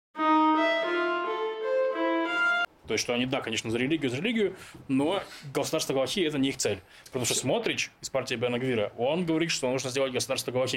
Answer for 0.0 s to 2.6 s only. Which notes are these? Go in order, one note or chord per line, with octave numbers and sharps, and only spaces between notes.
D#4
E5
F4
A4
C5
E4
F5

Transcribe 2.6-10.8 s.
То есть, что они, да, конечно, за религию, за религию, но государство Галахи– это не их цель. Потому что Смотрич из партии Бена Гвира, он говорит, что нужно сделать государство Галахи.